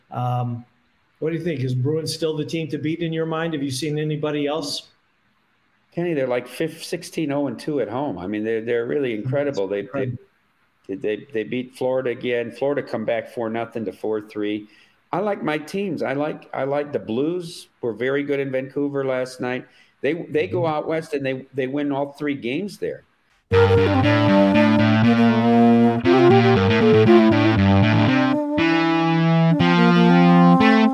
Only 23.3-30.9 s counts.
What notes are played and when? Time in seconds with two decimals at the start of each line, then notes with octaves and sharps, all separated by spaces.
23.51 G2 A#4
23.69 A#4
23.77 G2
23.86 D4
23.94 C4
24.03 A2 D4
24.28 G2
24.54 A2
24.79 A2
25.04 A#2 A#3
25.16 A#3
25.29 A3
25.42 A#3
26.05 C3 F4
26.13 G4
26.18 F4
26.30 A#2 G4
26.43 G4
26.55 G2 A#4
26.69 A2
26.81 A#2 A4
26.94 A2
27.06 A2 F4
27.19 E4
27.32 A2 D4
27.45 E4
27.52 C4
27.57 G2 D4
27.83 A2
27.93 E3
28.00 D3
28.08 C3
28.58 E3
29.50 D4
29.59 F3 C4
29.76 A#3
29.94 A#3
30.10 C4
30.60 A3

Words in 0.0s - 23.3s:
Um, what do you think? Is Bruins still the team to beat in your mind? Have you seen anybody else? Kenny, they're like 16 0 and 2 at home. I mean, they're, they're really incredible. They, they, they, they beat Florida again. Florida come back 4 nothing to 4 3. I like my teams. I like I like the Blues were very good in Vancouver last night. They they go mm-hmm. out west and they they win all three games there.